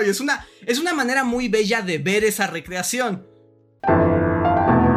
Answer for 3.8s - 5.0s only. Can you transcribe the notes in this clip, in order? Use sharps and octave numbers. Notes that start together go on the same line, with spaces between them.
G5
G1 F2 E3 A5
F5
G5
F1 E2 B2 A3 A5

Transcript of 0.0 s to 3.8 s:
Y es una, es una manera muy bella de ver esa recreación.